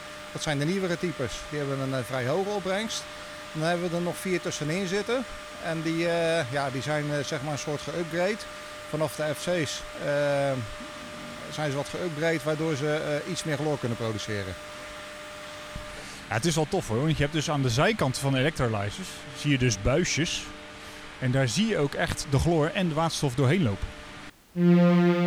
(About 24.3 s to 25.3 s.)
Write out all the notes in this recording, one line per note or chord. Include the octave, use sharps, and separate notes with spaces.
F3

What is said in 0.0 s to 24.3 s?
Dat zijn de nieuwere types. Die hebben een vrij hoge opbrengst. Dan hebben we er nog vier tussenin zitten. En die, ja, die zijn zeg maar een soort geüpgrade. Vanaf de FC's zijn ze wat geüpgrade waardoor ze iets meer chloor kunnen produceren. Het is wel tof hoor, want je hebt dus aan de zijkant van de electrolyzers zie je dus buisjes. En daar zie je ook echt de chloor en de waterstof doorheen lopen.